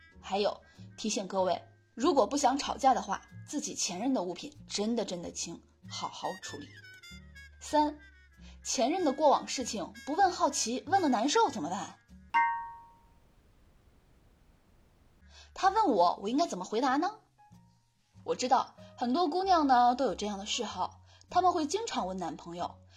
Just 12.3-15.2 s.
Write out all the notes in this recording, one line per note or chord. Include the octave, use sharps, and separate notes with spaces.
A#5 C#6 G6 A#6 C7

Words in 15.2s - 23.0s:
他问我，我应该怎么回答呢？我知道很多姑娘呢都有这样的嗜好，他们会经常问男朋友